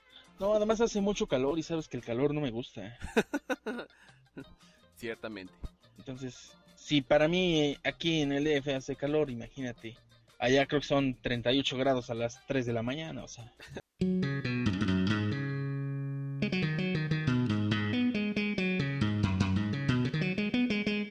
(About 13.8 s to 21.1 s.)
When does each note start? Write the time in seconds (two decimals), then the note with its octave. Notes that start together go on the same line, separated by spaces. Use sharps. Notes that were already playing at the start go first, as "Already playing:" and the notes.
14.01 F#3
14.22 C#3
14.45 B2
14.66 G#2
14.73 F#2
14.81 G#2
14.88 F#2
15.10 G#2
15.31 C#3
16.42 G#3
16.52 F#3
16.62 D#3
16.78 F#3
16.95 D#3
17.11 D#3
17.27 B2
17.49 G#2
17.71 G#2
17.93 B3
18.14 G#3
18.36 G#3
18.58 F#3
18.79 C#3
19.01 G#2
19.23 F#2
19.40 F#2
19.56 G#2
19.73 C#3
19.88 B2
20.05 C#3
20.14 D#3
20.21 F#3
20.38 G#3
20.54 B3
20.70 G#3
20.86 G#3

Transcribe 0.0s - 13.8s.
No, además hace mucho calor y sabes que el calor no me gusta. Ciertamente. Entonces, si para mí eh, aquí en el DF hace calor, imagínate. Allá creo que son 38 grados a las 3 de la mañana, o sea.